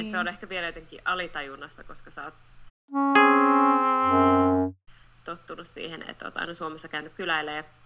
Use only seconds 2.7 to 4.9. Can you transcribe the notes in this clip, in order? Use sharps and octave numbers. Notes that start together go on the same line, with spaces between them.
C#4
C4 G#4
F#2